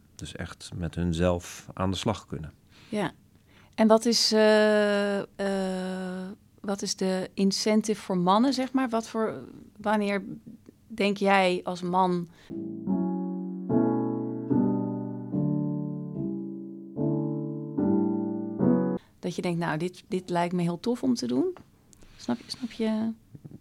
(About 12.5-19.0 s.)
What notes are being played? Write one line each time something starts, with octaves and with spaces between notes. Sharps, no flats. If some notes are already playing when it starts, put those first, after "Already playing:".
Already playing: A2 E3 G3 C#4
F#3 C#4 E4
B2 A3 C#4 E4
B2 G3 D4
D3 F#3 A3 D4
C#3 G3 C#4 E4
D3 A3 C#4 E4
A2 G3 D4
C#3 F#3 B3 E4